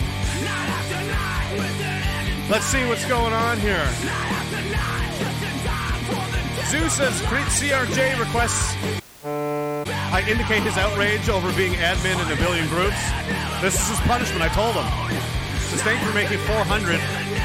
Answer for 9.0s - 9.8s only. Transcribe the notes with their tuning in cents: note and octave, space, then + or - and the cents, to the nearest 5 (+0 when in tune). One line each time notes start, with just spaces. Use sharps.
D3 +5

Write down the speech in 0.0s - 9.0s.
Let's see what's going on here. Zeus says CRJ requests